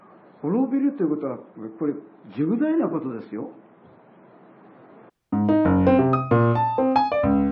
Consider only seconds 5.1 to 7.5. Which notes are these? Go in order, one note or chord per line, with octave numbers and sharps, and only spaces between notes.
G#2
D#4
F#1
C4
C3
D#6
A#2
A5
C4
G#5
D5
C#2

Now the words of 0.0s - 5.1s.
滅びるということはこれ重大なことですよ。